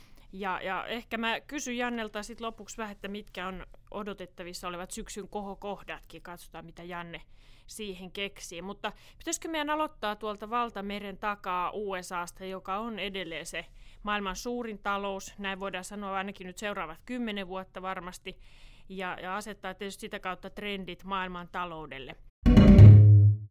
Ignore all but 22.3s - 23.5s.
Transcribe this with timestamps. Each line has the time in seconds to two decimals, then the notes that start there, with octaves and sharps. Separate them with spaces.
22.46 B3
22.57 G3
22.68 G3
22.78 G#2